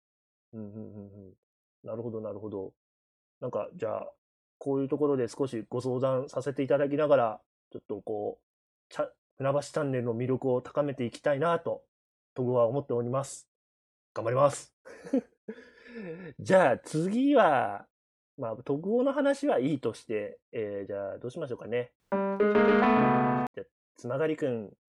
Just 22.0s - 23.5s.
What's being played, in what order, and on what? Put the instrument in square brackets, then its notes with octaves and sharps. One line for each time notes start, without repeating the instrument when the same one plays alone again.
[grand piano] G3
G#3
G#3 A#3
G#3 A#3
A3 B3
C#2 B2